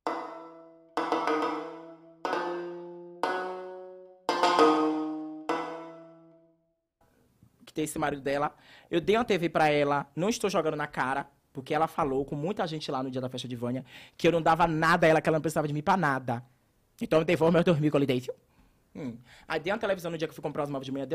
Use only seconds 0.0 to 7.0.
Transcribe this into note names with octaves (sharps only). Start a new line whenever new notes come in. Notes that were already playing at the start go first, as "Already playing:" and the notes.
E3
E3
E3
D#3
E3
F#3
F3
F#3
F3
F3
D#3
E3